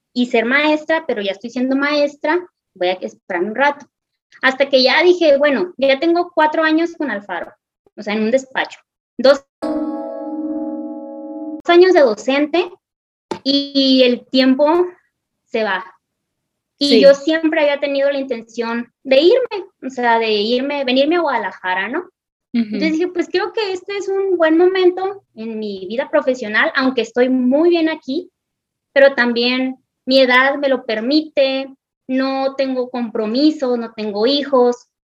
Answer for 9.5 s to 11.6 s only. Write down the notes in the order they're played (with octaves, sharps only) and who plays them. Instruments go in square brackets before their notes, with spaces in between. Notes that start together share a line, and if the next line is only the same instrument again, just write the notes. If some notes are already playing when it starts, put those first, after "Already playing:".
[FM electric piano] B3 D4 D#4 C#5 E5 G#5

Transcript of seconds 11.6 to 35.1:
años de docente y el tiempo se va. Y yo siempre había tenido la intención de irme, o sea, de irme, venirme a Guadalajara, ¿no? Entonces dije, pues creo que este es un buen momento en mi vida profesional, aunque estoy muy bien aquí, pero también mi edad me lo permite, no tengo compromiso, no tengo hijos,